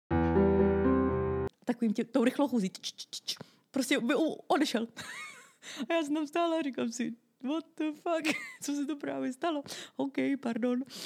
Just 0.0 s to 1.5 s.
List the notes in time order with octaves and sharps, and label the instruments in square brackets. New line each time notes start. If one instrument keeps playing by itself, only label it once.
[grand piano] E2
G3
G3
C4
C3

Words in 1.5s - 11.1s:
takovým tě, tou rychlou chůzí, prostě odešel. a já jsem tam stála a říkám si, what the fuck, co se to právě stalo? OK, pardon.